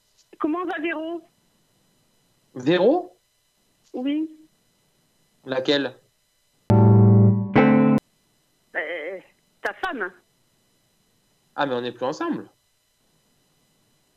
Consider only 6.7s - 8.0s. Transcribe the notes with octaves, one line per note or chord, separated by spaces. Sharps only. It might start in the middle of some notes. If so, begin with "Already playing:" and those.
Already playing: A2 G3 D4 F#4
D3 A3 C4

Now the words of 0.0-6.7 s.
comment va Véro? Véro? Oui. Laquelle?